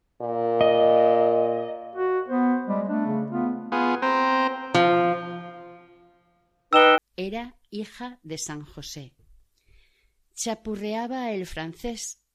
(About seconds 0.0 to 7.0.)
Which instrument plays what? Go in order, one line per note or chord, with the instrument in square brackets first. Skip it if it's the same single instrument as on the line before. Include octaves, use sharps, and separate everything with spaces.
[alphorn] A#2
[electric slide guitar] D#5
[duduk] F#4
[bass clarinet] B3 [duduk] C5
[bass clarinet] G3 [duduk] G#3
[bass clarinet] A3 [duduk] D4
[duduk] C#3
[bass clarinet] B3 [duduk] F4
[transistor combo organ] B3 F4 G#4
C4 C5 G5 A#5
[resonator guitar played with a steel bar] F3
[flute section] D#4 B4 G5 [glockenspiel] E6 E7 G7